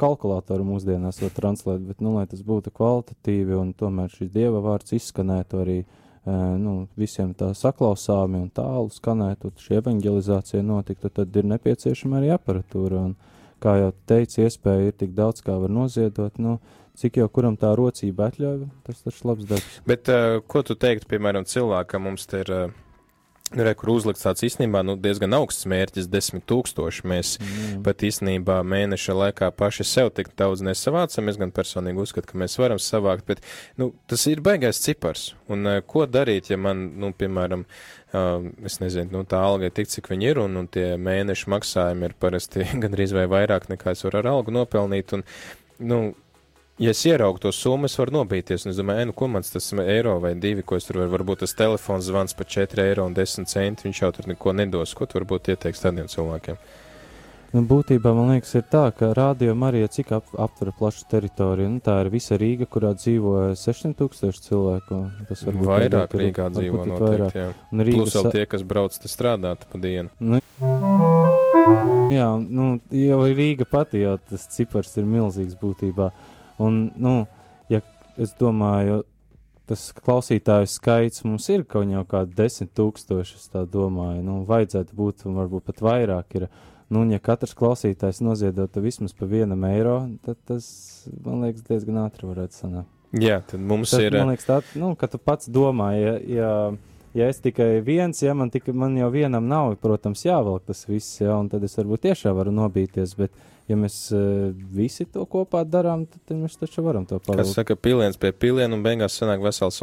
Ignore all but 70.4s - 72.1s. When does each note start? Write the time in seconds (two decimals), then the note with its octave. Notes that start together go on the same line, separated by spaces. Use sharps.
70.60 C3
70.80 G3
70.98 E3
71.24 C5
71.54 E4
71.67 A2
71.84 B2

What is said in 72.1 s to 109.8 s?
jā, nu, jau Rīga pati jau tas cipars ir milzīgs būtībā. Un, nu, es domāju, tas klausītāju skaits mums ir kaut jau kādi desmit tūkstoši, es tā domāju, nu, vajadzētu būt, un varbūt pat vairāk ir. Nu, un ja katrs klausītājs noziedotu vismaz pa vienam eiro, tad tas, man liekas, diezgan ātri varētu sanākt. Jā, tad mums tad, ir. Man liekas, tā, nu, ka tu pats domā, ja, ja, ja es tikai viens, ja man, tika, man jau vienam nav, protams, jāvelk tas viss, ja, un tad es varbūt tiešām varu nobīties, bet, ja mēs uh, visi to kopā darām, tad, tad mēs taču varam to padarīt. Kas saka, piliens pie piliena un beigās sanāk vesels